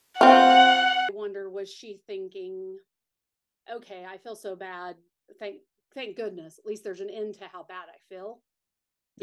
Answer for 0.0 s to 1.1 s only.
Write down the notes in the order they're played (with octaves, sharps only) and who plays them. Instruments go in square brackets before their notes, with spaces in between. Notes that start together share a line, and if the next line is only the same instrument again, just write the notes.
[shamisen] C4 F4 [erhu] F#5